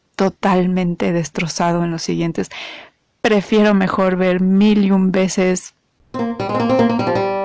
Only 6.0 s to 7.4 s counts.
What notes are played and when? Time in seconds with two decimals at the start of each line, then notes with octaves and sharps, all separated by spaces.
6.14 C4
6.19 A#3
6.40 G3
6.49 G#3
6.55 C4
6.60 A#3
6.69 C4
6.79 A#3
6.89 A#3
6.99 G3
7.07 F3
7.15 G3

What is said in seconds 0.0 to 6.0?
totalmente destrozado en los siguientes. Prefiero mejor ver mil y un veces